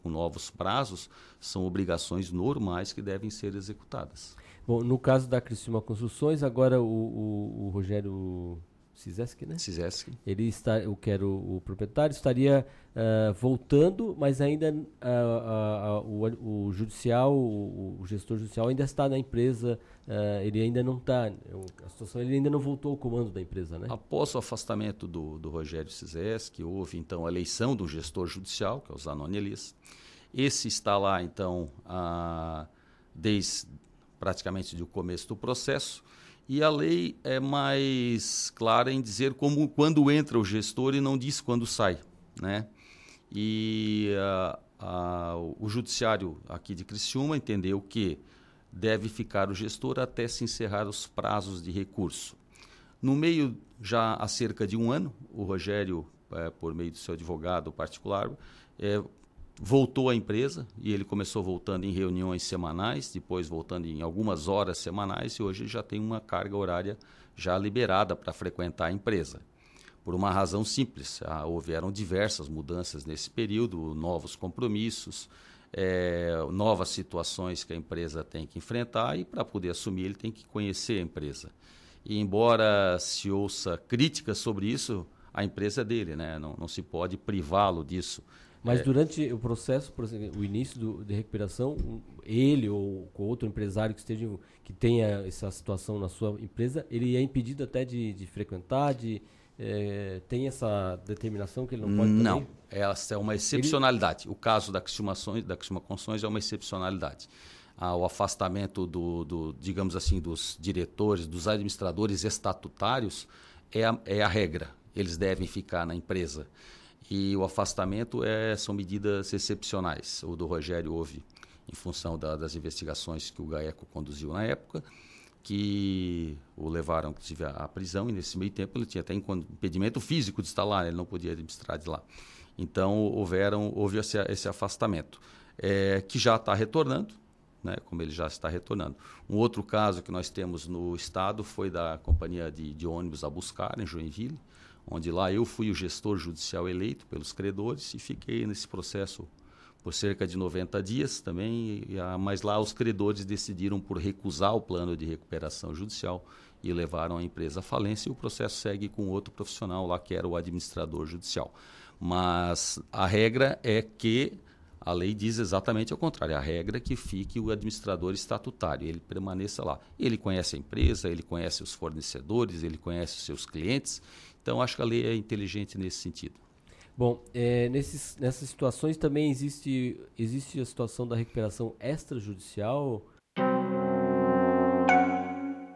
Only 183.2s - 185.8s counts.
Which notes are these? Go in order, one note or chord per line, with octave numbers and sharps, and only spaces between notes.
C3 F#3 G3 C4
F#2 C4
C#4 F#5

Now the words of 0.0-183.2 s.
com novos prazos, são obrigações normais que devem ser executadas. Bom, no caso da Criciúma Construções, agora o, o, o Rogério Cisesc, né? Cisesc. Ele está, eu quero o proprietário estaria uh, voltando, mas ainda uh, uh, o, o, judicial, o, o, gestor judicial ainda está na empresa. ele ainda não está, a situação ele ainda não voltou ao comando da empresa, né? Após o afastamento do, do Rogério Cisesc, houve então a eleição do gestor judicial, que é o Zanoni Elis. Esse está lá então desde praticamente o começo do processo. E a lei é mais clara em dizer como quando entra o gestor e não diz quando sai, né? E uh, uh, o judiciário aqui de Criciúma entendeu que deve ficar o gestor até se encerrar os prazos de recurso. No meio, já há cerca de um ano, o Rogério, é, por meio do seu advogado particular, é, voltou à empresa e ele começou voltando em reuniões semanais, depois voltando em algumas horas semanais e hoje já tem uma carga horária já liberada para frequentar a empresa. Por uma razão simples, ah, houveram diversas mudanças nesse período, novos compromissos, é, novas situações que a empresa tem que enfrentar e para poder assumir ele tem que conhecer a empresa. E embora se ouça críticas sobre isso, a empresa é dele, né? não, não se pode privá-lo disso. Mas é. durante o processo, o início do, de recuperação, ele ou outro empresário que esteja que tenha essa situação na sua empresa, ele é impedido até de, de frequentar, de, é, tem essa determinação que ele não pode Não, também? essa é uma excepcionalidade. Ele... O caso da Criciúma, da Construções é uma excepcionalidade. Ah, o afastamento do, do, digamos assim, dos diretores, dos administradores estatutários é a, é a regra. Eles devem ficar na empresa. E o afastamento é, são medidas excepcionais. O do Rogério houve em função da, das investigações que o GAECO conduziu na época que o levaram, inclusive, à prisão, e nesse meio tempo ele tinha até impedimento físico de estar lá, ele não podia administrar de lá. Então, houveram, houve esse, esse afastamento, é, que já está retornando, né, como ele já está retornando. Um outro caso que nós temos no estado foi da companhia de, de ônibus a buscar, em Joinville, onde lá eu fui o gestor judicial eleito pelos credores e fiquei nesse processo por cerca de 90 dias também, mas lá os credores decidiram por recusar o plano de recuperação judicial e levaram a empresa à falência e o processo segue com outro profissional lá que era o administrador judicial. Mas a regra é que a lei diz exatamente ao contrário. A regra é que fique o administrador estatutário, ele permaneça lá. Ele conhece a empresa, ele conhece os fornecedores, ele conhece os seus clientes. Então, acho que a lei é inteligente nesse sentido. Bom, é, nesses, nessas situações também existe, existe a situação da recuperação extrajudicial,